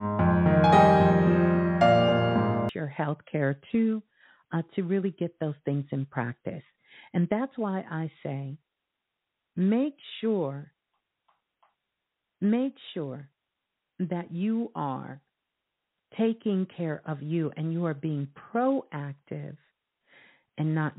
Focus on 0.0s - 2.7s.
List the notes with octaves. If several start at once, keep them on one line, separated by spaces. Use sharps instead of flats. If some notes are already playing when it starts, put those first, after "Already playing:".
Already playing: G#2
F2
D#3
G#5
G3 D#5 G5
F2
F3
F3
A#2 D5 F5
A#2
G#2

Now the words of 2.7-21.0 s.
your health care to, uh, to really get those things in practice. And that's why I say, make sure, make sure that you are taking care of you and you are being proactive and not